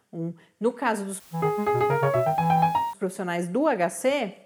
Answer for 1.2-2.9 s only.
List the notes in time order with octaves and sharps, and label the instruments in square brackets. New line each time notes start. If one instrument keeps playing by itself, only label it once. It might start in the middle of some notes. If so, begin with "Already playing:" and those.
[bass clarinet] E3
[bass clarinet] D#3 [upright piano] G#4
[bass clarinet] G#3
[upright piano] G#4
[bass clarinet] B2
[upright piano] G#4
[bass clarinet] C#3 [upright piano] A#4
[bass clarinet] C#3 [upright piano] C#5
[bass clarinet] B2 [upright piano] E5
[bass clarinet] D#3 [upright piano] G5
[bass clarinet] E3 [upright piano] G#5
[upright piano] G5
G#5
A#5